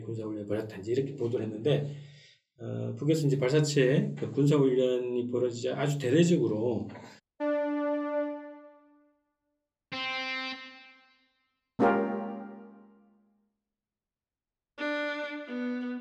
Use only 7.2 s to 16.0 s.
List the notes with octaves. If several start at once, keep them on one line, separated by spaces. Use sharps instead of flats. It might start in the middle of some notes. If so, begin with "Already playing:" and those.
D4 D5
C4
G#3 A#3 C#4 F4 G4 A#4
D4
B3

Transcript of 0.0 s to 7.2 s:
군사훈련을 벌였다. 이 이렇게 보도를 했는데, 어, 북에서 이제 발사체 그 군사훈련이 벌어지자 아주 대대적으로